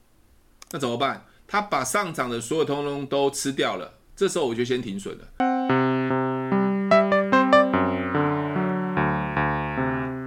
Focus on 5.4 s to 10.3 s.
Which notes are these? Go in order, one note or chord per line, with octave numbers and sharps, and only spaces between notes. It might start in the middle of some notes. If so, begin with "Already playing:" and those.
Already playing: C4 F#5
C3
C3
G3
G3 E5
D5
C4 C5
D5
F#2
D3
F#3
D2
D2
C3